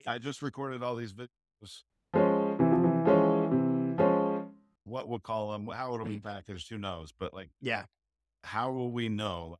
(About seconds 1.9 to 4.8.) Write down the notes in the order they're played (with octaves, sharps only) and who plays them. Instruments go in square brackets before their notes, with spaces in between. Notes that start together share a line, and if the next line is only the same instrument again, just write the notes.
[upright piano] F3 G#3 C#4
[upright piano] C3 [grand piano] E3
[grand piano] F3
E3
[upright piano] F3 G#3 C#4
C3
F3 G#3 C#4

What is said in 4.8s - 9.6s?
What we'll call them, how it'll be mm-hmm. packaged, who knows? But like, yeah, how will we know?